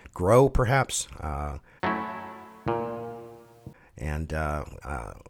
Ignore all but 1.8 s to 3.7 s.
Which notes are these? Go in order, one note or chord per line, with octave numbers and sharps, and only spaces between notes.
F#3 A3 C#4 E4
A#2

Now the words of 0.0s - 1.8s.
grow perhaps, uh,